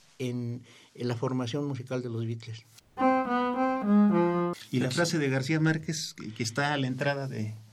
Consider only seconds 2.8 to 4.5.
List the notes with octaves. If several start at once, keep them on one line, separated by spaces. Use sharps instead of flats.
C4
B3
C4
G#3
F3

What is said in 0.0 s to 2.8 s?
en, en la formación musical de los Beatles.